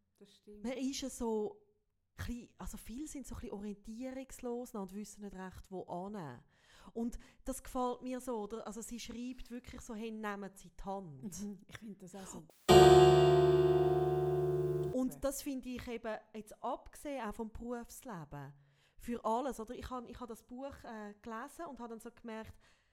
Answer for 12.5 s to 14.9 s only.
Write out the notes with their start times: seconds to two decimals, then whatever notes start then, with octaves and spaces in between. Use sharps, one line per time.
12.69 D2 D3 F3 A#3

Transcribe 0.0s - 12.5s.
Das stimmt. Man ist ja so, bisschen- also viele sind so ein bisschen orientierungslos und wissen nicht recht, wo an. Und das gefällt mir so, oder? Also sie schreibt wirklich so, hey, nehmt sie die Hand. Mhm. Ich finde das auch super.